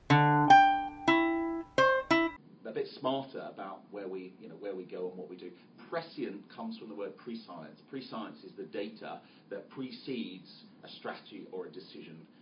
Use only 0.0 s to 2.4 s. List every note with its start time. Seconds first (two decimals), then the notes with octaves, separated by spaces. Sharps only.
0.10 D3
0.50 G5
1.08 E4
1.78 C5
2.11 E4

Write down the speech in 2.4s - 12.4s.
a bit smarter about where we, you know, where we go and what we do. Prescient comes from the word prescience. Prescience is the data that precedes a strategy or a decision